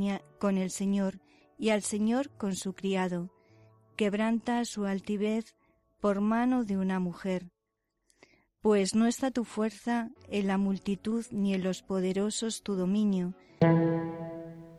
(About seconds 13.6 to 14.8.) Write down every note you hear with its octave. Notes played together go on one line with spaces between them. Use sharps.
E3